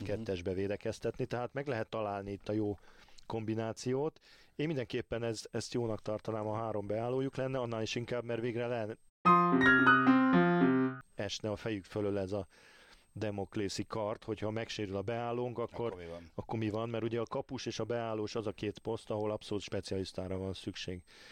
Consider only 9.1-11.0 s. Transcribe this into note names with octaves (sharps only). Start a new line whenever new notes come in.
F3 C6 D#6
C3
A#6
F6 G#6
C3
D#6 F#6
C4
F3
C3